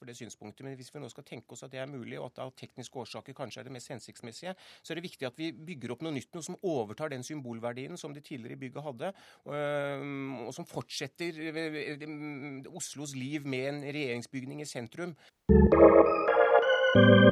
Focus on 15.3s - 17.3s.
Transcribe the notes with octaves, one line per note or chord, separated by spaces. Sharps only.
D2 F#3 G#3 A4
E4 G#4 A#4 C5 C#5 D#5
D#6
A#4 C5 D5 F5 G#5
C5 F#6
A2 G3 B3 C5 D5 G6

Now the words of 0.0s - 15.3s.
for det synspunktet, men hvis vi nå skal tenke oss at det er mulig, og at det av tekniske årsaker kanskje er det mest hensiktsmessige, så er det viktig at vi bygger opp noe nytt, noe som overtar den symbolverdien som det tidligere bygget hadde, og, og som fortsetter Oslos liv med en regjeringsbygning i sentrum.